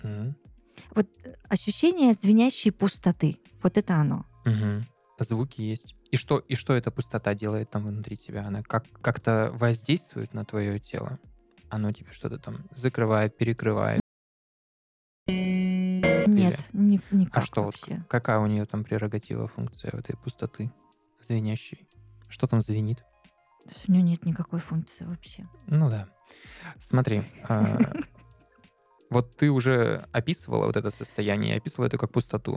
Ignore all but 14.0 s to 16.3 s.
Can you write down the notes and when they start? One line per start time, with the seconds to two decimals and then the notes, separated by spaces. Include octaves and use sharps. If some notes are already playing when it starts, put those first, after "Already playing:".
15.28 F#3
16.03 E3 A#3 C#5 C7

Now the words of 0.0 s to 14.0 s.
М. Вот э, ощущение звенящей пустоты. Вот это оно. Мгм. Звуки есть. И что, и что эта пустота делает там внутри тебя? Она как, как-то воздействует на твое тело? Оно тебе что-то там закрывает, перекрывает?